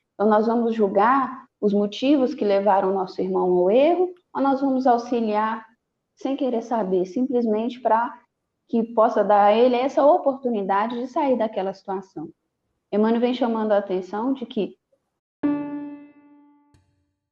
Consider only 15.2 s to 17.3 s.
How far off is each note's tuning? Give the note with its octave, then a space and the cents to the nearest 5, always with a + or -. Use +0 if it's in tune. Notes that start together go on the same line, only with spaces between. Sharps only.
D4 -25